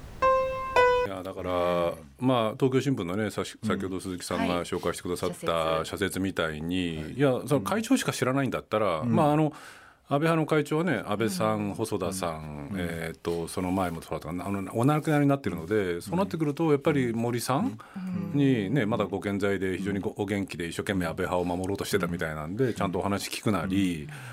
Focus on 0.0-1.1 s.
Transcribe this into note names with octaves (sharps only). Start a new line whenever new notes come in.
C5
B4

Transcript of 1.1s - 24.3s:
いやだから、まあ、東京新聞のね、さ先ほど鈴木さんが紹介してくださった社説。みたいに、い。や、その会長しか知らないんだったら、まあ、あの、安倍派の会長はね、安倍さん、細田さん、えー、とその前もそうだったあのお亡くなりになってるので、そうなってくると、やっぱり森さんに、ね、まだご健在で、非常にお元気で、一生懸命安倍派を守ろうとしてたみたいなんで、ちゃんとお話聞くなり、